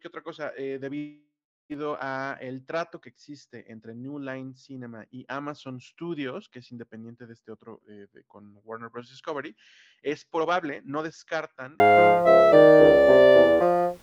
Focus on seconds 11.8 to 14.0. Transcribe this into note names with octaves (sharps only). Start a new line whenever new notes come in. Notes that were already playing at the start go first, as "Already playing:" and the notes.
Already playing: G#2 F5
F3
C#2 E5
D#3 D5
C#2
C3
E2
F3